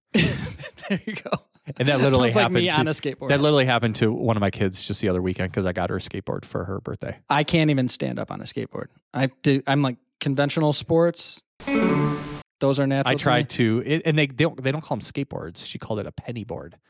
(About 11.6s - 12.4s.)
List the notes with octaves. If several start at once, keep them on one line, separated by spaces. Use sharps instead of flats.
C#4
A3
F#3
D3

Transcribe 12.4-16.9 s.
Those are natural. I tried to, it, and they, they don't they don't call them skateboards. She called it a penny board.